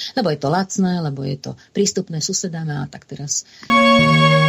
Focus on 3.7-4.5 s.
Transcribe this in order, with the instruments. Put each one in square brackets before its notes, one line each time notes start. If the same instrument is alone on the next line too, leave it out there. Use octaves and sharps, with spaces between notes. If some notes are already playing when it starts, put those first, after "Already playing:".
Already playing: [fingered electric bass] A#3 [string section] C#5 C#6
[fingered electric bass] D#3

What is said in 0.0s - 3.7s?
lebo je to lacné, lebo je to prístupné susedám a tak teraz